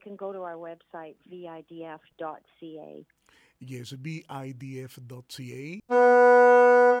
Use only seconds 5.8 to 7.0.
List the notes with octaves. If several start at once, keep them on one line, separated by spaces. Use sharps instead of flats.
B3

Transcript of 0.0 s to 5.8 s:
can go to our website, vidf.ca. Yes, bidf.ca,